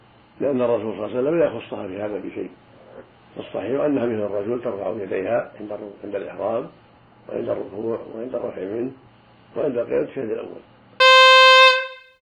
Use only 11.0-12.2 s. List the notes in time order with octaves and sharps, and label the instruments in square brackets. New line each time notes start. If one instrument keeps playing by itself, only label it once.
[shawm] C5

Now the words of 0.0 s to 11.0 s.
لأن الرسول صلى الله عليه وسلم لا يخصها في هذا بشيء. الصحيح أنها مثل الرجل ترفع يديها عند الإحرام وعند الركوع وعند الرفع منه وعند قيادة الشهد الأول.